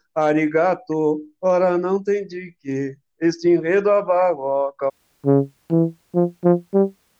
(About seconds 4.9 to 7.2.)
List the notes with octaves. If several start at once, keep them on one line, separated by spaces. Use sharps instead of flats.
C#3
E3
F3
F3
G3